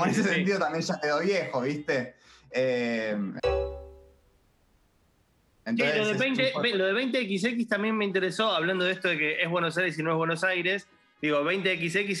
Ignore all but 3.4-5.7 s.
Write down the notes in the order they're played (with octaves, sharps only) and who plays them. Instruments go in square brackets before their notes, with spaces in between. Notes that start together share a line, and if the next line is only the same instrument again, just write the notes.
[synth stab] C#2 C#4 G4 B4 C#5 E6